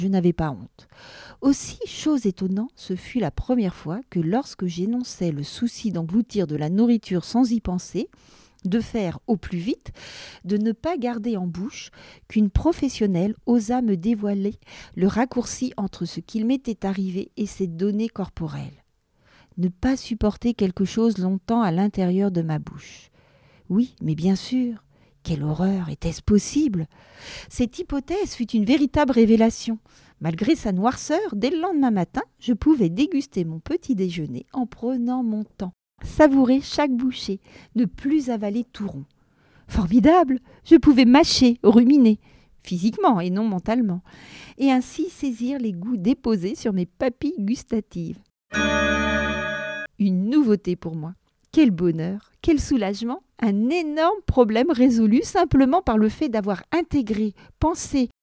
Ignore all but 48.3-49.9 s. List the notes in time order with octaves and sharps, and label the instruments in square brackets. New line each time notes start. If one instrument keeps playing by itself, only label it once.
[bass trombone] D2 [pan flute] G#3 [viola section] D4 D#5 [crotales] F#6 G#6 D#7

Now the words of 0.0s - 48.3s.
Je n'avais pas honte. Aussi, chose étonnante, ce fut la première fois que lorsque j'énonçais le souci d'engloutir de la nourriture sans y penser, de faire au plus vite, de ne pas garder en bouche, qu'une professionnelle osa me dévoiler le raccourci entre ce qu'il m'était arrivé et ses données corporelles. Ne pas supporter quelque chose longtemps à l'intérieur de ma bouche. Oui, mais bien sûr, Quelle horreur Était-ce possible? Cette hypothèse fut une véritable révélation. Malgré sa noirceur, dès le lendemain matin, je pouvais déguster mon petit déjeuner en prenant mon temps, savourer chaque bouchée, ne plus avaler tout rond. Formidable Je pouvais mâcher, ruminer, physiquement et non mentalement, et ainsi saisir les goûts déposés sur mes papilles gustatives.